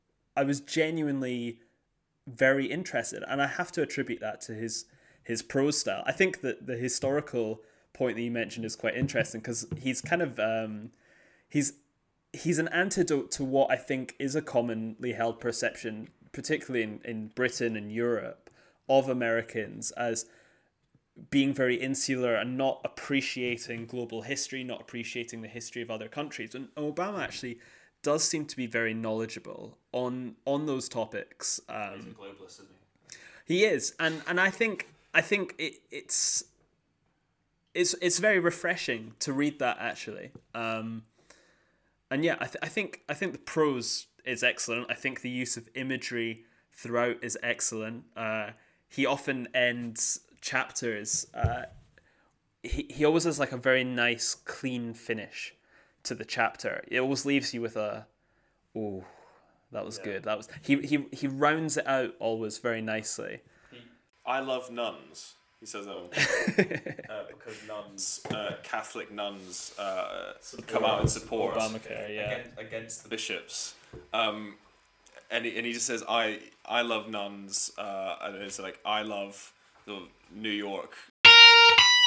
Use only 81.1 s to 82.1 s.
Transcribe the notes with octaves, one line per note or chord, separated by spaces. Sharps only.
A#4
B5